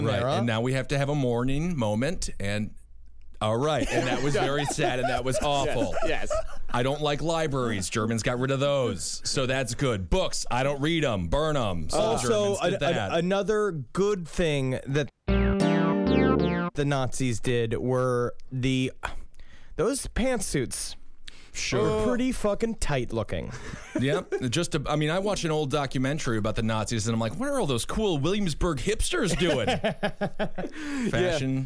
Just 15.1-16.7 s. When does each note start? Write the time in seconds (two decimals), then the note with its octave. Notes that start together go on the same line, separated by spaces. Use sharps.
15.28 A#1 G3
15.60 E3 A#3 D4
16.07 D2 C4
16.39 F3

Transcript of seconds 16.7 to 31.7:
the Nazis did were the those pantsuits. Sure. were pretty fucking tight looking. Yep. Just to, I mean, I watched an old documentary about the Nazis, and I'm like, what are all those cool Williamsburg hipsters doing? Fashion